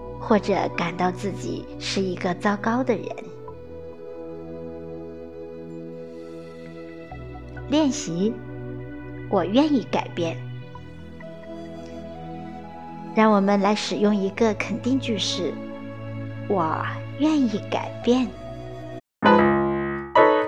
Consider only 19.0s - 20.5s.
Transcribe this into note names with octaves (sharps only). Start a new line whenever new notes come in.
G#2 F3 G#3 B4 A5
C#2
D#4 A4 B4 C#5 D#5 B5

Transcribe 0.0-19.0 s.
或者感到自己是一个糟糕的人。练习，我愿意改变。让我们来使用一个肯定句式：我愿意改变。